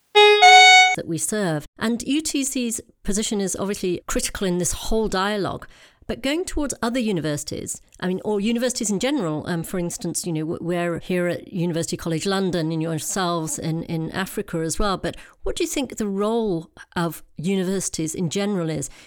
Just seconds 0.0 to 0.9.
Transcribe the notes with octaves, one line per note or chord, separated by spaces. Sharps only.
G#4
F#5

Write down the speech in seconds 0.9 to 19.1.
that we serve. And UTC's position is obviously critical in this whole dialogue. But going towards other universities, I mean, or universities in general, um, for instance, you know, we're here at University College London and yourselves in, in Africa as well. But what do you think the role of universities in general is,